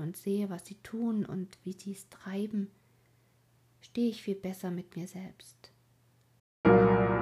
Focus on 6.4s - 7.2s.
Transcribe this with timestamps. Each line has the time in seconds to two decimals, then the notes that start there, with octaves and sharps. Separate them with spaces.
6.65 C2 A#2 F#3 A#3 A#4